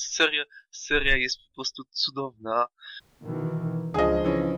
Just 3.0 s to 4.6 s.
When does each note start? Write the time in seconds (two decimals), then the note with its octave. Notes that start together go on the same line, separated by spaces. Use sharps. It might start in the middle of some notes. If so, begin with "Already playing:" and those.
3.22 B2 D#3 E3
3.94 C#2 C#3 F3 D4 G#4 D#5
4.24 E3 C#4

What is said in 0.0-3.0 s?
Seria, seria jest po prostu cudowna.